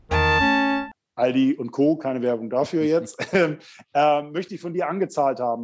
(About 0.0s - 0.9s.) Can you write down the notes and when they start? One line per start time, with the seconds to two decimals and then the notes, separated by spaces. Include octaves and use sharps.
0.11 E2 D#3 A5
0.40 A3 C#4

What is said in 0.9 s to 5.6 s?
Aldi und Co., keine Werbung dafür jetzt, äh, möchte ich von dir angezahlt haben.